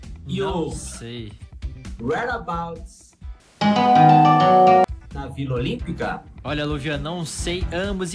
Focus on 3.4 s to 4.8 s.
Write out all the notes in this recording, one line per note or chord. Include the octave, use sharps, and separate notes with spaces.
G#3
B3
D#3
A5
D5
F#3
A#3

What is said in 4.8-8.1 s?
na Vila Olímpica? Olha, Luvia, não sei ambos.